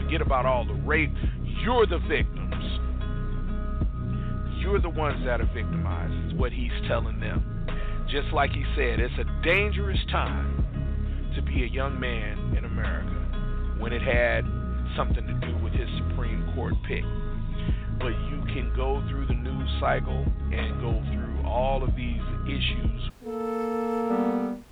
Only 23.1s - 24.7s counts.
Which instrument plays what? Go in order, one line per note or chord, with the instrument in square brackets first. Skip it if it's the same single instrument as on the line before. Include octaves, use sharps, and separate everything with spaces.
[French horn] A#3 [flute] A4
[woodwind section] G3 B3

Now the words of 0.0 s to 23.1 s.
Forget about all the rape. You're the victims. You're the ones that are victimized, is what he's telling them just like he said, it's a dangerous time to be a young man in America when it had something to do with his Supreme Court pick. But you can go through the news cycle and go through all of these issues